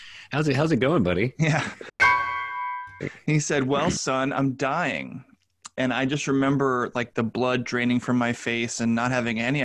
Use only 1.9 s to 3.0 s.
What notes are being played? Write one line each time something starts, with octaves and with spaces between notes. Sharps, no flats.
B5 C#6 G6 C7 C#7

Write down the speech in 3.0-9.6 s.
He said, Well, son, I'm dying. And I just remember like the blood draining from my face and not having any